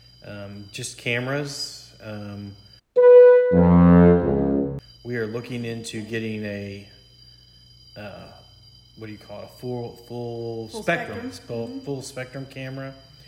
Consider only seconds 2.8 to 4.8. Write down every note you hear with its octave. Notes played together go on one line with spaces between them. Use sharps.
B4
F2
C#2